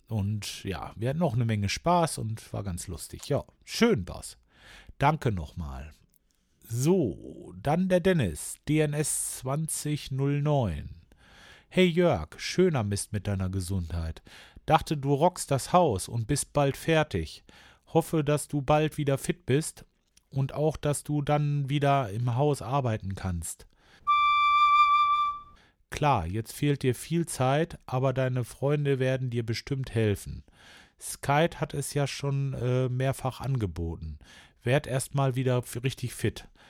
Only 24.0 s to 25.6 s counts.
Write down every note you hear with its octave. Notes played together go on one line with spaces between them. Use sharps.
D6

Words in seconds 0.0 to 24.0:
Und ja, wir hatten noch eine Menge Spaß und war ganz lustig. Ja, schön war's. Danke nochmal. So, dann der Dennis, DNS 2009. Hey Jörg, schöner Mist mit deiner Gesundheit. Dachte, du rockst das Haus und bist bald fertig. Hoffe, dass du bald wieder fit bist und auch, dass du dann wieder im Haus arbeiten kannst.